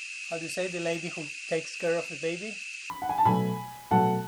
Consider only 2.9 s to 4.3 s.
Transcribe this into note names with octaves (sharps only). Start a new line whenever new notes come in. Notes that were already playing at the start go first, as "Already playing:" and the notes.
Already playing: B5
F#5
G#5
A5
B2 F#3 A3 G#5 B5
B2 F#3 A3 F#5 A5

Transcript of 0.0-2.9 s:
how do you say the lady who takes care of the baby?